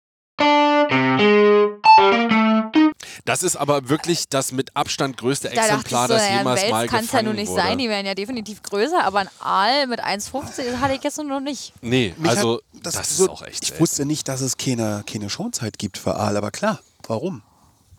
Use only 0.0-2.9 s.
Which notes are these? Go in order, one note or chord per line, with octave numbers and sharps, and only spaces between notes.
D4
C3
G#3
A5
G3
A#3
A3
D#4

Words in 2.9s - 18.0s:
das ist aber wirklich das mit Abstand größte da Exemplar, so, das jemals mal Wels kann es ja gefangen nun nicht wurde. sein, die wären ja definitiv größer, aber ein Aal mit 1,50 hatte ich nur noch nicht. Nee, Mich also hat das, so- ist auch echt Ich selten. wusste nicht, dass es keine, keine Schonzeit gibt für Aal, aber klar, warum?